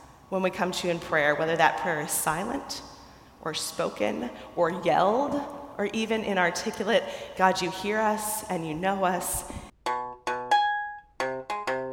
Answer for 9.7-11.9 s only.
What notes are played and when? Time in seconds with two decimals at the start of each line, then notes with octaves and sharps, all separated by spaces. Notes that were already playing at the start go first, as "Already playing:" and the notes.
9.86 B2
10.27 B2
10.51 G#5
11.20 C3
11.50 G#3
11.67 C3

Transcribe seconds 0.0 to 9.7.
when we come to you in prayer, whether that prayer is silent or spoken or yelled or even inarticulate. God, you hear us and you know us